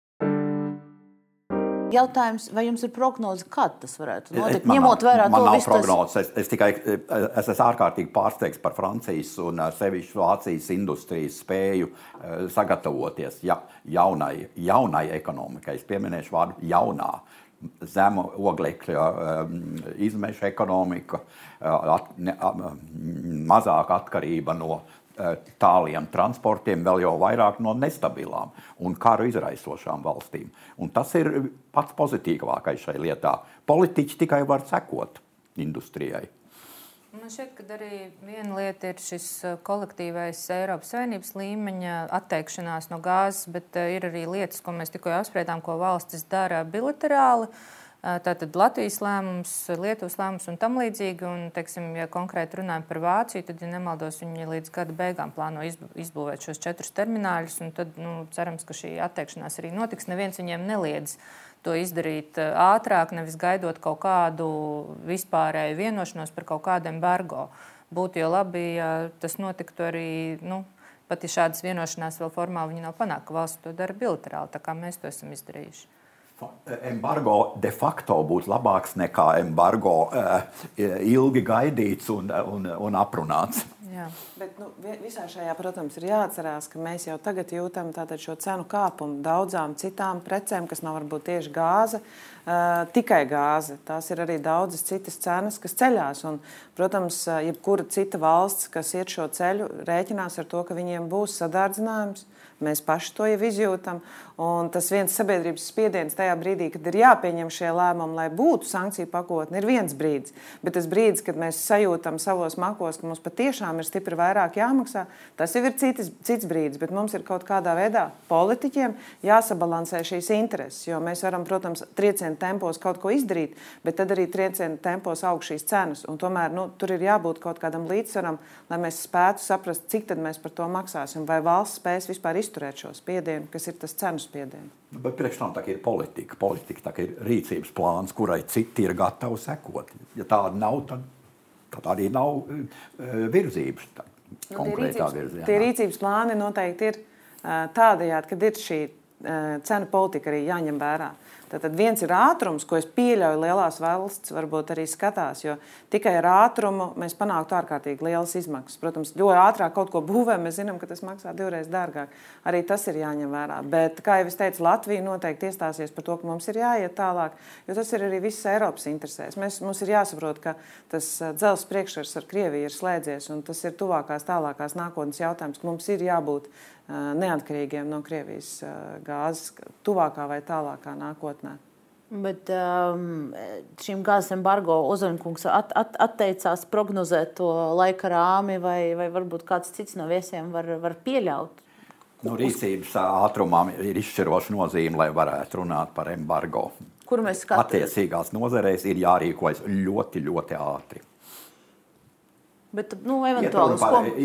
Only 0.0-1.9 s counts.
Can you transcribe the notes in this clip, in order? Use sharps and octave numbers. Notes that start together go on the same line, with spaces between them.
D3 G3 D4 A4
G3 C4 D#4 G4 A#4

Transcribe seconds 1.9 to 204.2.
Jautājums, vai jums ir prognoze, kad tas varētu notikt? Man, Ņemot vērā man to nav prognozes. Es, es tikai es esmu ārkārtīgi pārsteigts par Francijas un sevišķi Vācijas industrijas spēju sagatavoties ja, jaunai, jaunai ekonomikai. Es pieminēšu vārdu jaunā zemu oglekļa izmešu ekonomika, at, ne, mazāk atkarība no Eh, tāliem transportiem, vēl jau vairāk no nestabilām un karu izraisošām valstīm. Un tas ir pats pozitīvākais šai lietā. Politiķi tikai var sekot industrijai. Man šķiet, ka arī viena lieta ir šis eh, kolektīvais Eiropas Savienības līmeņa atteikšanās no gāzes, bet eh, ir arī lietas, ko mēs tikko apspriedām, ko valstis dara bilaterāli. Uh, Tātad Latvijas lēmums, Lietuvas lēmums un tam līdzīgi. Un, teiksim, ja konkrēti runājam par Vāciju, tad, ja nemaldos, viņi līdz gada beigām plāno izbūvēt šos četrus termināļus. Tad nu, cerams, ka šī atteikšanās arī notiks. Neviens viņiem neliedz to izdarīt ātrāk, nevis gaidot kaut kādu vispārēju vienošanos par kaut kādu embargo. Būtu jau labi, ja tas notiktu arī. Nu, Pat ja šādas vienošanās vēl formāli nav panākuši, ka valsts to dara bilaterāli, tā kā mēs to esam izdarījuši. Embargo de facto būtu labāks nekā embargo uh, ilgi gaidīts un, un, un aprunāts. Jā. Bet nu, visā šajā, protams, ir jāatcerās, ka mēs jau tagad jūtam šo cenu kāpumu daudzām citām precēm, kas nav varbūt tieši gāze, uh, tikai gāze. Tās ir arī daudzas citas cenas, kas ceļās. Un, protams, jebkura cita valsts, kas iet šo ceļu, rēķinās ar to, ka viņiem būs sadārdzinājums. Mēs paši to jau izjūtam. Un tas viens sabiedrības spiediens tajā brīdī, kad ir jāpieņem šie lēmumi, lai būtu sankciju pakotne, ir viens brīdis. Bet tas brīdis, kad mēs sajūtam savos makos, ka mums patiešām ir stipri vairāk jāmaksā. Tas jau ir citas, cits brīdis, bet mums ir kaut kādā veidā politiķiem jāsabalansē šīs intereses. Jo mēs varam, protams, triecienu tempos kaut ko izdarīt, bet tad arī triecienu tempos aug šīs cenas. Un tomēr nu, tur ir jābūt kaut kādam līdzsvaram, lai mēs spētu saprast, cik tad mēs par to maksāsim. Vai valsts spēs vispār izturēt šo spiedienu, kas ir tas cenu spiediens. Bet priekš tam ir politika. Politika ir rīcības plāns, kurai citi ir gatavi sekot. Ja tāda nav, tad, tad arī nav uh, virzības. Tā, nu, tie, rīcības, tie rīcības plāni noteikti ir uh, tādējādi, kad ir šī cenu politika arī jāņem vērā. Tad viens ir ātrums, ko es pieļauju, lielās valsts varbūt arī skatās, jo tikai ar ātrumu mēs panāktu ārkārtīgi lielas izmaksas. Protams, jo ātrāk kaut ko būvējam, mēs zinām, ka tas maksā divreiz dārgāk. Arī tas ir jāņem vērā. Bet, kā jau es teicu, Latvija noteikti iestāsies par to, ka mums ir jāiet tālāk, jo tas ir arī visas Eiropas interesēs. Mēs, mums ir jāsaprot, ka tas dzelzs priekšsvars ar Krieviju ir slēdzies, un tas ir tuvākās, tālākās nākotnes jautājums, ka mums ir jābūt neatkarīgiem no Krievijas gāzes tuvākā vai tālākā nākotnē. Bet um, šim gāzes embargo Ozonkungs at, at, atteicās prognozēt to laika rāmi, vai, vai varbūt kāds cits no viesiem var, var pieļaut. Nu, rīcības ātrumam ir izšķiroša nozīme, lai varētu runāt par embargo. Kur mēs skatāmies? Attiecīgās nozarēs ir jārīkojas ļoti, ļoti ātri. Bet, nu, eventuāli, iet, runa par, ko...